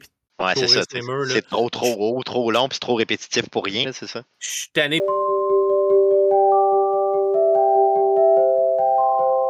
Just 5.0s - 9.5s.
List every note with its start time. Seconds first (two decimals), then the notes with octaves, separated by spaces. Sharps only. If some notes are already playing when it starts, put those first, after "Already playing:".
Already playing: G4 D5
5.08 C6
5.28 G4
5.50 G4
5.70 D5
5.90 G4
6.11 D5
6.31 G5
6.52 D6
6.72 G4
6.93 D5
7.14 G4
7.34 E5
7.55 G5
7.75 G4
7.96 G4
8.16 E5
8.37 C5
8.57 E5
8.79 G5
8.98 C6
9.19 C5